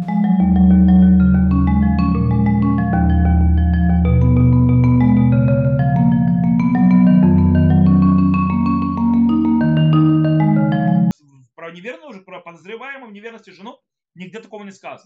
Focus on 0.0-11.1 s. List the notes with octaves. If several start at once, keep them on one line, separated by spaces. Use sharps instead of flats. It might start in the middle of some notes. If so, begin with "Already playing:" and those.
Already playing: F3
G#3
F#3
D#2
F#3
D#2
F#3
D#2
C#3
D#2
C#4
G#3
F3
C#4
A#2
G#3
G#3
C#4
F3
D#2
F3
D#2
D#2
F3
F3
D#2
B2
B3
B2
B3
B2
B3
G#3
B2
C#3
C#3
C#3
F3
A#3
F3
F3
A#3
B3
F#3
B3
D#3
F2
B3
D#3
F#3
C#4
C#4
C#4
C#4
A#3
C#4
C#4
A#3
A#3
D#4
A#3
D#3
D#3
D#4
D#3
D#3
G#3
C#3
F3
G#3